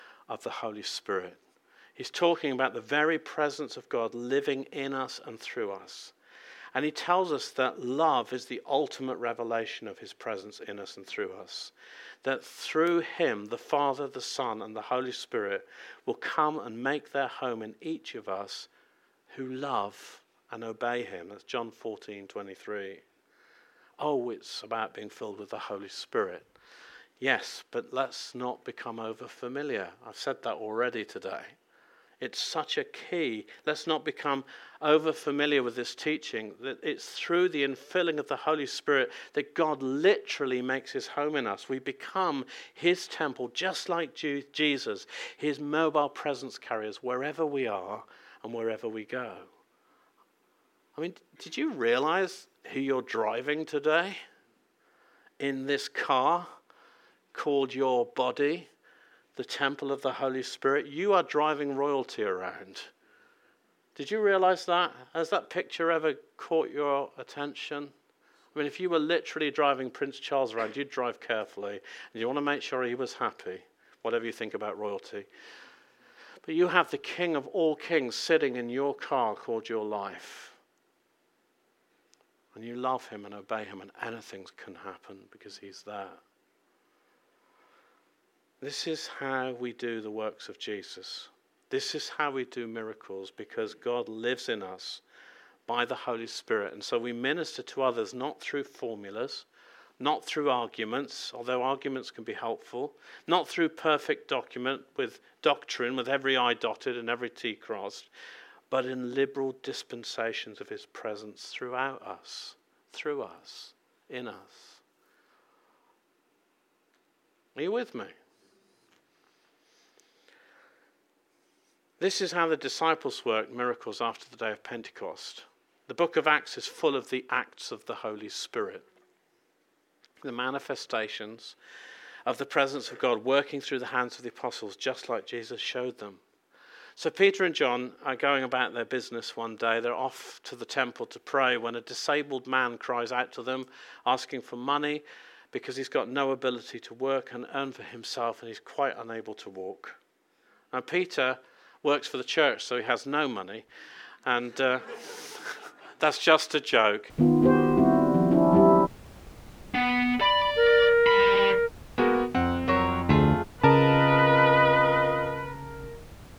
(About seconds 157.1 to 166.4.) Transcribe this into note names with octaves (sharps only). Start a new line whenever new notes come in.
D#3 B3 F4
B3 F#4 G4 C5
G3 C4 E4 F#4
F3
C#4 D4 E4
F#3 G3 E4 G4
B3
D5 B5
A#4
G3 B5
G#3 A#3 B3 F#4 A#4
F2 C4 F#5
F2 F#3 A#4 C#5
D2 A3 F4 G#4
C#3 C4 F4 A#4 B4 D#5 A5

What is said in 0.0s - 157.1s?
of the Holy Spirit. He's talking about the very presence of God living in us and through us. And he tells us that love is the ultimate revelation of his presence in us and through us. That through him, the Father, the Son, and the Holy Spirit will come and make their home in each of us who love and obey him. That's John 14 23. Oh, it's about being filled with the Holy Spirit. Yes, but let's not become over familiar. I've said that already today. It's such a key. Let's not become over familiar with this teaching that it's through the infilling of the Holy Spirit that God literally makes his home in us. We become his temple, just like Jesus, his mobile presence carriers wherever we are and wherever we go. I mean, did you realize who you're driving today in this car? Called your body, the temple of the Holy Spirit. You are driving royalty around. Did you realize that? Has that picture ever caught your attention? I mean, if you were literally driving Prince Charles around, you'd drive carefully, and you want to make sure he was happy, whatever you think about royalty. But you have the King of all kings sitting in your car called your life. And you love him and obey him, and anything can happen because he's there. This is how we do the works of Jesus. This is how we do miracles because God lives in us by the Holy Spirit. And so we minister to others not through formulas, not through arguments, although arguments can be helpful, not through perfect document with doctrine with every I dotted and every T crossed, but in liberal dispensations of his presence throughout us, through us, in us. Are you with me? This is how the disciples worked miracles after the day of Pentecost. The book of Acts is full of the acts of the Holy Spirit, the manifestations of the presence of God working through the hands of the apostles, just like Jesus showed them. So Peter and John are going about their business one day. They're off to the temple to pray when a disabled man cries out to them, asking for money because he's got no ability to work and earn for himself and he's quite unable to walk. Now, Peter works for the church, so he has no money. And uh, that's just a joke.